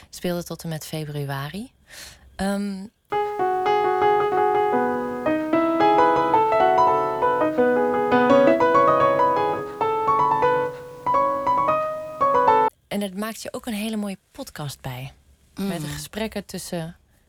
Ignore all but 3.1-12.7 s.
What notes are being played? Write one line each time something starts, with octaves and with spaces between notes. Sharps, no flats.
G#4
F#4
G#4
F#4
G#4
G#4
F#4
G#4
G#4
B3 B4
D#4 D#5
E4 E5
G#4 G#5
B4 B5
B4 B5
A4 A5
E5
F#4 F#5
B5
A4 A5
B4 B5
D#4 D#5
B3 B4
G#4
G#4
B3 B4
C#4 C#5
E4 E5
B4 B5
C#5 C#6
D#5 D#6
C#5 C#6
B4 B5
G#4 G#5
G#4 G#5
A4 A5
C#6
B5
A5
B4 B5
B5
C#5 C#6
B5
C#6
D#5 D#6
C#5 C#6
B4 B5
A4 A5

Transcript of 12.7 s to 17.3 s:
en het maakt je ook een hele mooie podcast bij. Mm. Met de gesprekken tussen